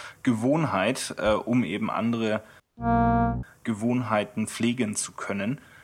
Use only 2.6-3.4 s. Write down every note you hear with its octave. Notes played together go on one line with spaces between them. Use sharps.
B1 A#3